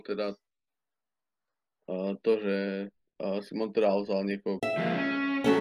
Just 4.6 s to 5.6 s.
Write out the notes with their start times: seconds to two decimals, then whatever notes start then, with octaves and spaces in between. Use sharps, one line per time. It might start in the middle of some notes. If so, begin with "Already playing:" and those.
4.63 E5
4.77 F3 G#3 A#3
4.95 C#4
5.44 F#3 A3 C#4